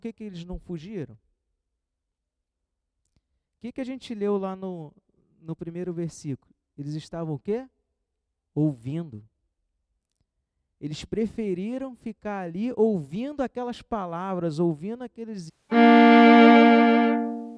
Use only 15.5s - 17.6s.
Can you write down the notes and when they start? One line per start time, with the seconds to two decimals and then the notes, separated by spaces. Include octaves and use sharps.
15.73 A#3 D4